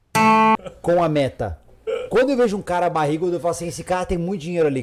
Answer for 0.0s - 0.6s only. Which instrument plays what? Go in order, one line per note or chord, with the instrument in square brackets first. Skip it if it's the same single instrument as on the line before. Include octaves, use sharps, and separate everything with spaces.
[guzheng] A3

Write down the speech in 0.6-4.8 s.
com a meta. Quando eu vejo um cara barrigudo, eu falo assim, esse cara tem muito dinheiro ali,